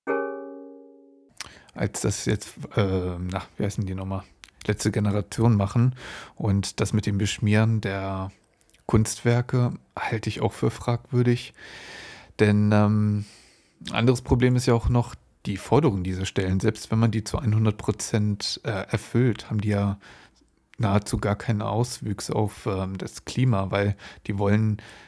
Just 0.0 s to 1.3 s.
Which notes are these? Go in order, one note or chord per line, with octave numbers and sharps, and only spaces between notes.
C#4 G4 G#4 A#4 C#5 G#5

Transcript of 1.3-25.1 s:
als das jetzt, äh, na, wie heißen die nochmal? Letzte Generation machen. Und das mit dem Beschmieren der Kunstwerke halte ich auch für fragwürdig. Denn ähm, anderes Problem ist ja auch noch die Forderungen dieser Stellen. Selbst wenn man die zu 100 Prozent äh, erfüllt, haben die ja nahezu gar keinen Auswüchs auf ähm, das Klima, weil die wollen